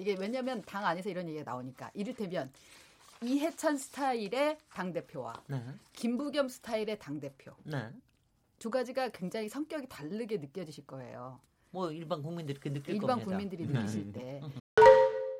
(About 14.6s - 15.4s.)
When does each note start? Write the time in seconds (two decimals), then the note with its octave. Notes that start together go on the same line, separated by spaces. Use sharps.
14.78 A4
14.82 A#5
14.86 C5